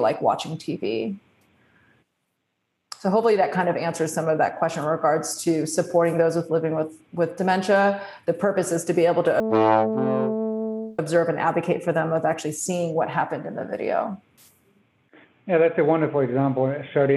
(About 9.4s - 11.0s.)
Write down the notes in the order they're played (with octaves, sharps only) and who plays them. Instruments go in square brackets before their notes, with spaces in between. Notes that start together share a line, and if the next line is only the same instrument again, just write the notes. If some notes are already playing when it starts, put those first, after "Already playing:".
Already playing: [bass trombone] A3
[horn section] A2
C3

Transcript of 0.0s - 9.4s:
like watching TV? So hopefully that kind of answers some of that question in regards to supporting those with living with, with dementia. The purpose is to be able to